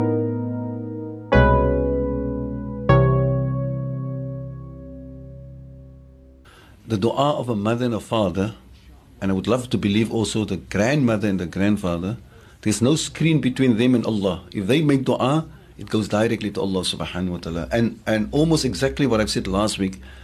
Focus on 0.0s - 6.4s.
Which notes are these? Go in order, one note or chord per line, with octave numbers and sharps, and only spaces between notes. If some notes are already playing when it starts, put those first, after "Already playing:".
Already playing: A2 B3 D#4 A#4
C2 B2 G#3 C#4 B4
C2 C3 E3 C#5